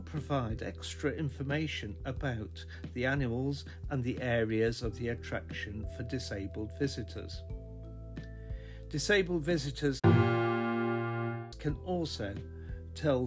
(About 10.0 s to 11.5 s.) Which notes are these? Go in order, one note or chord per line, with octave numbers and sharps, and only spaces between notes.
A#2 G4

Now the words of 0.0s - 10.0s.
provide extra information about the animals and the areas of the attraction for disabled visitors. Disabled visitors